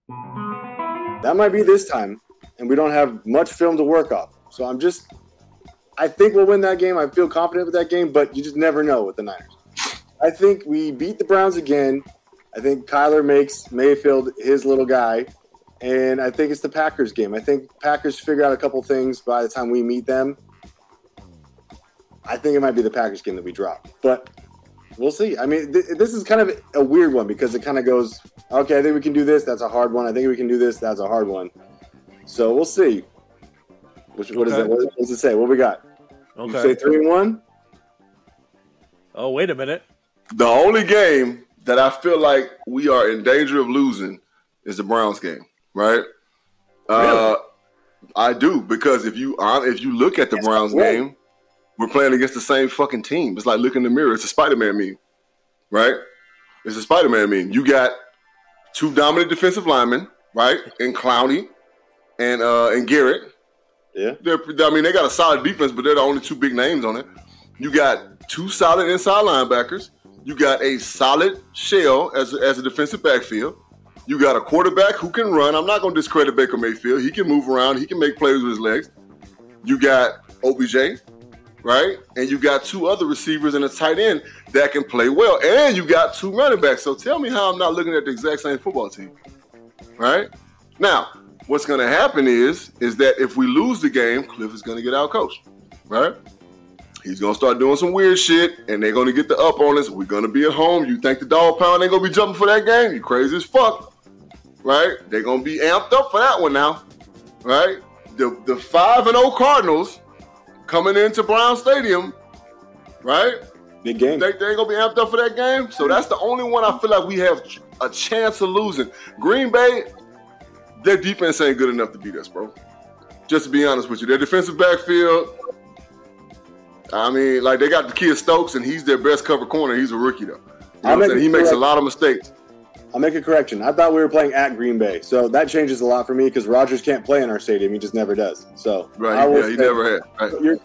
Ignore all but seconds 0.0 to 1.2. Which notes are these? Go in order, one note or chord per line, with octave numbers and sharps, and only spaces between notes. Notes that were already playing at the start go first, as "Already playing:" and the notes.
B2
C2
G#3
B3
B3
E4
F4
G#2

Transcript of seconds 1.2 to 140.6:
That might be this time, and we don't have much film to work off. So I'm just, I think we'll win that game. I feel confident with that game, but you just never know with the Niners. I think we beat the Browns again. I think Kyler makes Mayfield his little guy and I think it's the Packers game. I think Packers figure out a couple things by the time we meet them. I think it might be the Packers game that we drop, but we'll see. I mean, th- this is kind of a weird one because it kind of goes, okay, I think we can do this. That's a hard one. I think we can do this. That's a hard one. So we'll see. Which, what okay. is it? What does it say? What we got? Okay. You say three and one. Oh, wait a minute. The only game that I feel like we are in danger of losing is the Browns game right? Really? Uh, I do because if you if you look at the That's Browns game, we're playing against the same fucking team. It's like look in the mirror. It's a Spider-Man meme, right? It's a Spider-Man meme. You got two dominant defensive linemen, right? And Clowney and uh and Garrett. Yeah. They're, I mean, they got a solid defense, but they're the only two big names on it. You got two solid inside linebackers. You got a solid shell as as a defensive backfield. You got a quarterback who can run. I'm not going to discredit Baker Mayfield. He can move around. He can make plays with his legs. You got OBJ, right? And you got two other receivers and a tight end that can play well. And you got two running backs. So tell me how I'm not looking at the exact same football team, right? Now, what's going to happen is is that if we lose the game, Cliff is going to get out coached, right? He's gonna start doing some weird shit, and they're gonna get the up on us. We're gonna be at home. You think the dog pound ain't gonna be jumping for that game? You crazy as fuck right? They're gonna be amped up for that one now, right? The the five and zero oh Cardinals coming into Brown Stadium, right? Big game. They, they ain't gonna be amped up for that game. So that's the only one I feel like we have a chance of losing. Green Bay, their defense ain't good enough to beat us, bro. Just to be honest with you, their defensive backfield. I mean, like they got the kid Stokes, and he's their best cover corner. He's a rookie though. You know he makes a lot of mistakes. I'll make a correction. I thought we were playing at Green Bay, so that changes a lot for me because Rodgers can't play in our stadium. He just never does. So right, yeah, he never had. Right.